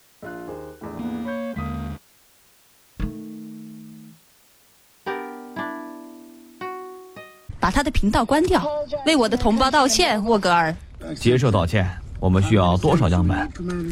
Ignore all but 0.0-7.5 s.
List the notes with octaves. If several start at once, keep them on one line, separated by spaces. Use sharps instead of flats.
A#1 F4 F#6
D#2 G#4 C5
A#1 E2 A2
A#3 B3
C#5 B5 G6
D#2 D3 G#3 A#3 D#6 B6
D#3 A3
B3 D4 G4 A#4
D4 E4
F#4
D#5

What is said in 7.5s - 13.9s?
把他的频道关掉，为我的同胞道歉，沃格尔。接受道歉。我们需要多少样本？